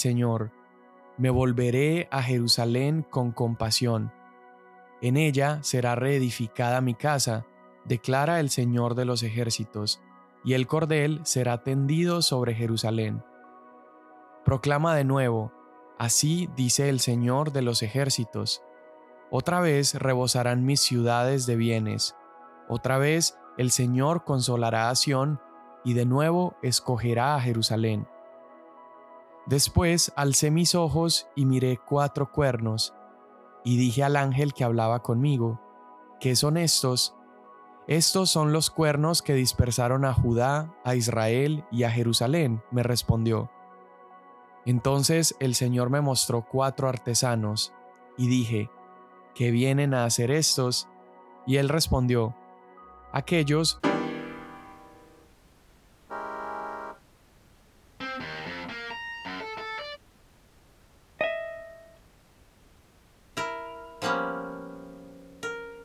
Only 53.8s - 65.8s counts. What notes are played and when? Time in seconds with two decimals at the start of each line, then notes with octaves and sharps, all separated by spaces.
53.83 D#3 E3 G3 B3 D4
56.10 G#3 C#4 E4 G4 A#4
58.01 C4
58.20 D#2
58.46 F2
58.69 A#3
58.91 A#5
59.25 F#2
59.40 A4
59.58 A4
59.79 D5
61.21 D#5 E5
63.37 E4 A#4
64.02 F3 G3 A#3 B3 C#4
65.43 A#4